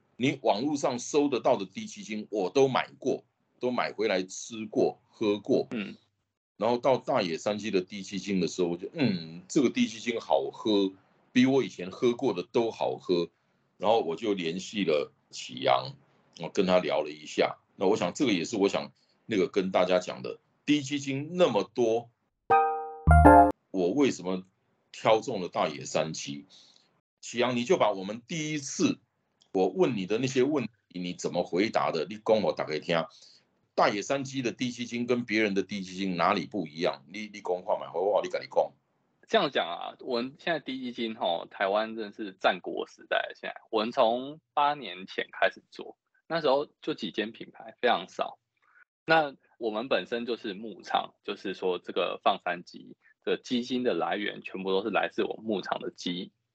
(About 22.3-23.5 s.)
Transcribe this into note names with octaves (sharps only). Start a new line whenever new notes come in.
A#4 G5 D#6
D#2 F5
D4 G#4 C5 F5 G#5 A5